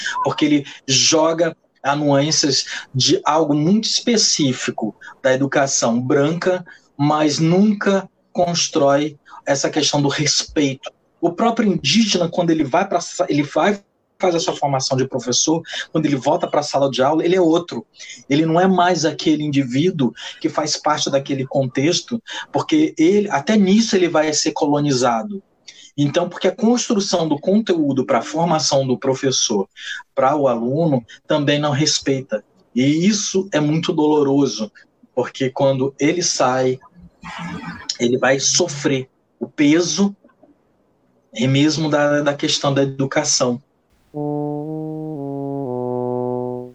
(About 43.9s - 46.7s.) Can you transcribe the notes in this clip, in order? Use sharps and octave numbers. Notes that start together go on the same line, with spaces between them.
D3
D#3
C#3
B2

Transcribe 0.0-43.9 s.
porque ele joga a nuances de algo muito específico da educação branca, mas nunca constrói essa questão do respeito. O próprio indígena, quando ele vai para ele vai faz a sua formação de professor, quando ele volta para a sala de aula, ele é outro. Ele não é mais aquele indivíduo que faz parte daquele contexto, porque ele até nisso ele vai ser colonizado. Então, porque a construção do conteúdo para a formação do professor para o aluno também não respeita. E isso é muito doloroso, porque quando ele sai, ele vai sofrer o peso e mesmo da, da questão da educação.